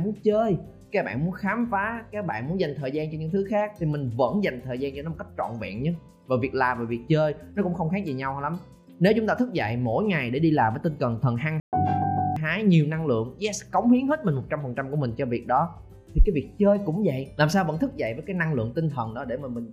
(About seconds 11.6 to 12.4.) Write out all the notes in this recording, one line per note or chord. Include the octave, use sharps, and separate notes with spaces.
G1 G2 D#3 F#3 F#5
G5
G5
F#5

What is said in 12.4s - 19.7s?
hái, nhiều năng lượng, yes, cống hiến hết mình 100% của mình cho việc đó thì cái việc chơi cũng vậy. Làm sao vẫn thức dậy với cái năng lượng tinh thần đó để mà mình